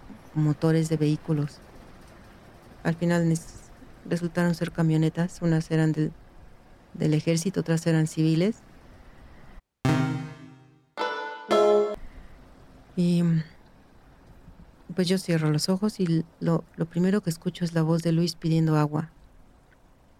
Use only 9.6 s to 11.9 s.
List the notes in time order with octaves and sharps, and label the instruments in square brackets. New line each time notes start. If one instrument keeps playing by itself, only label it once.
[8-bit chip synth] C3 D#3
[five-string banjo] D4 A4 B4
[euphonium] G#3 [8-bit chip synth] F4 [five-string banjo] C#5 E5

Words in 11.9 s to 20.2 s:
Y pues yo cierro los ojos y lo, lo primero que escucho es la voz de Luis pidiendo agua.